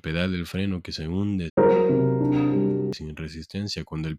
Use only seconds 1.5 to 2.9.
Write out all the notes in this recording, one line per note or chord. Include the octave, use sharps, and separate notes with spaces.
F#3 A#4 C5
C3
D4
G3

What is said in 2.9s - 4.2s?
sin resistencia cuando el